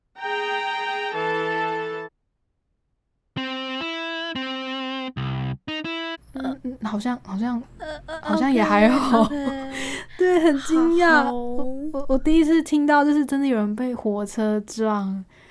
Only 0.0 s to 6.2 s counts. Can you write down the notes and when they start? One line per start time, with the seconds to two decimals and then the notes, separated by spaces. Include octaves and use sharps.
0.19 G#4 G5 A#5
1.14 E3 A4 A5
3.37 C4
3.81 E4
4.36 C4
5.17 C2
5.68 D#4
5.85 E4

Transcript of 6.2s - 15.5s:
嗯嗯，好像好像好像也还好，对，很惊讶。我我我第一次听到就是真的有人被火车撞。